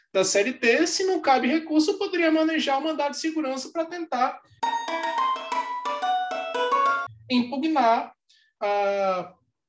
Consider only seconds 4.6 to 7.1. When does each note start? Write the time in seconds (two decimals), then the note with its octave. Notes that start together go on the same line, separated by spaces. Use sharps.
4.63 A#5
4.88 E4
5.03 A#5
5.18 C6
5.36 E5
5.52 B5
5.85 D5
6.02 F#5
6.31 E5
6.54 B4
6.72 C#5
6.86 F5